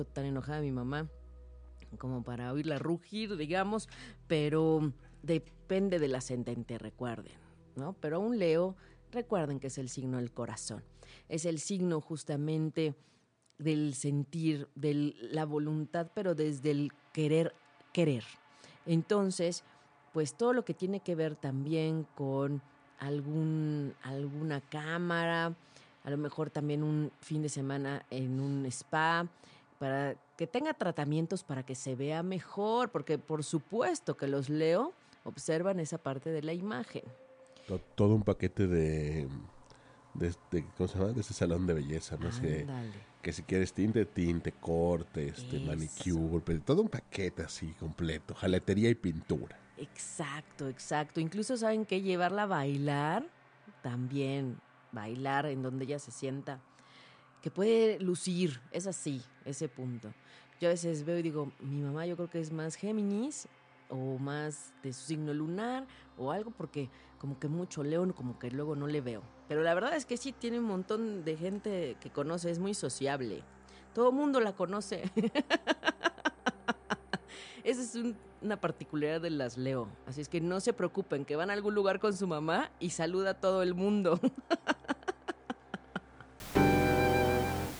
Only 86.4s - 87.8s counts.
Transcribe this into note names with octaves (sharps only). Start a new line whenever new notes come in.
F1 B2 D3 G3 G5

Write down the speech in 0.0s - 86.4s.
tan enojada a mi mamá como para oírla rugir, digamos, pero depende del ascendente, recuerden, ¿no? Pero un Leo, recuerden que es el signo del corazón. Es el signo justamente del sentir, de la voluntad, pero desde el querer, querer. Entonces, pues todo lo que tiene que ver también con algún, alguna cámara, a lo mejor también un fin de semana en un spa, para que tenga tratamientos para que se vea mejor, porque por supuesto que los leo observan esa parte de la imagen. To- Todo un paquete de, de, de- ¿cómo se llama? De ese salón de belleza, ¿no? Ándale. que si quieres tinte, tinte, corte, este, Eso. manicure, pero todo un paquete así completo, jaletería y pintura. Exacto, exacto. Incluso saben que llevarla a bailar también bailar en donde ella se sienta, que puede lucir, es así, ese punto. Yo a veces veo y digo, mi mamá yo creo que es más Géminis o más de su signo lunar o algo porque como que mucho león como que luego no le veo. Pero la verdad es que sí tiene un montón de gente que conoce, es muy sociable. Todo mundo la conoce. Esa es una particularidad de las Leo. Así es que no se preocupen, que van a algún lugar con su mamá y saluda a todo el mundo.